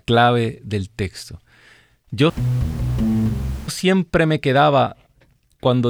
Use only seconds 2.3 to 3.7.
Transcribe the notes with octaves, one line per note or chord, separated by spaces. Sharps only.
B2
D#2
B1
A2
C2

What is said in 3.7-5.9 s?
siempre me quedaba cuando